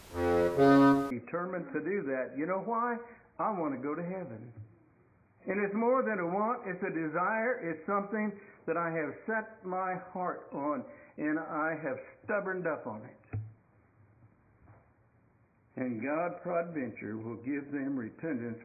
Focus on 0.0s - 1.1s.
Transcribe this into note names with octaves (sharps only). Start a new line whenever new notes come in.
F2
C#3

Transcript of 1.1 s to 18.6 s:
determined to do that. You know why? I want to go to heaven. And it's more than a want, it's a desire, it's something that I have set my heart on, and I have stubborned up on it. And God, peradventure, will give them repentance